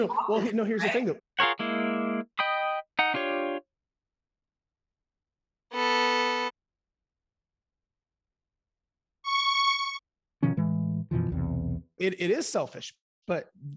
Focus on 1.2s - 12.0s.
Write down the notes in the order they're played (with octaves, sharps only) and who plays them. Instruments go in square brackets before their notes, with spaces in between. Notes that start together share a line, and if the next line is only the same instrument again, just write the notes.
[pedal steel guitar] F4 G#4 A#4 C#5 F#5
G#3 A#3 E4
D#5 G5 B5 D#6
D#4 F#5
D4 F4 G4 C#5
[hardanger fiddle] B3 A4
[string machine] C#6
[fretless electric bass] B2 D#3 F3 C#4
A2 E3 G#3
F#2 B2 E3 F3
B1 E2 C3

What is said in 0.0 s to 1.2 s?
No, no. Well, no. Here's right? the thing though.